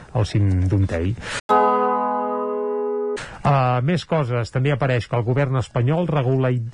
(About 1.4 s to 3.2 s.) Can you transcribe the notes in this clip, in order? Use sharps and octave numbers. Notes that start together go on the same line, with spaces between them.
G#3 B3